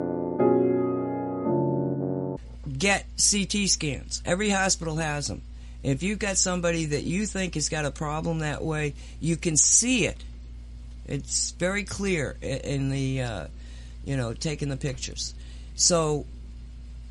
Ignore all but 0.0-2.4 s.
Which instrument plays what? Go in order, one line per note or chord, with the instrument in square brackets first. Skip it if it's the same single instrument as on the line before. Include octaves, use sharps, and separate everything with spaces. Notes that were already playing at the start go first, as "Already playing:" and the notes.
Already playing: [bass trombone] F2 [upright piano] B2 D4
[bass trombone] F#2 [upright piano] B2 F#3 C#4 F4 G#4
[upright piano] C#3 F3 A3 D4
[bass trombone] F#2